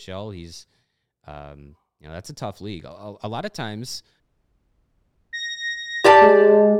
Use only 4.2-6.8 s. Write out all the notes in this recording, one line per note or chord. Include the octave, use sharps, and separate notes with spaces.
A#6
G4 D5 A5
G#3